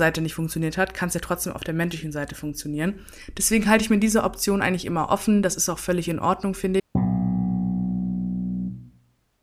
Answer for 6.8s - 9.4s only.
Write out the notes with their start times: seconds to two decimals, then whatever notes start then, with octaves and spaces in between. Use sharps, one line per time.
6.95 B1 A#2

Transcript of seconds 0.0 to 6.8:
Seite nicht funktioniert hat, kann es ja trotzdem auf der menschlichen Seite funktionieren. Deswegen halte ich mir diese Option eigentlich immer offen. Das ist auch völlig in Ordnung, finde